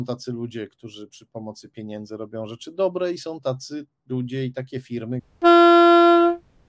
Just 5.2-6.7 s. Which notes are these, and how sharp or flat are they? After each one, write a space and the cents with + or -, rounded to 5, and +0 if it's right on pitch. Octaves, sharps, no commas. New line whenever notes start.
F4 -35